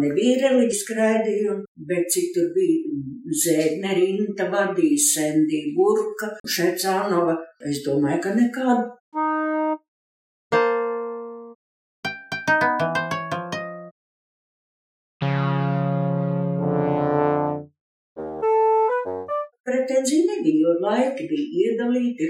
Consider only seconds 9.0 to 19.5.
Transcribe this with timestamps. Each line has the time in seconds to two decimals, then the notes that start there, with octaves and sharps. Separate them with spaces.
9.15 D#4
10.52 A#3 C5 A5
12.05 G5
12.32 G5
12.47 D#4
12.61 B3
12.80 E3
12.95 C5
13.11 C#5
13.31 F3
13.52 D#5
15.22 C#3 F3
16.58 F2 D3
18.17 D#2
18.42 A4
18.89 B4
19.06 F#2
19.28 D5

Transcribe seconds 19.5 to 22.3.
pretenzija nebija, jo laiki bija iedalīti,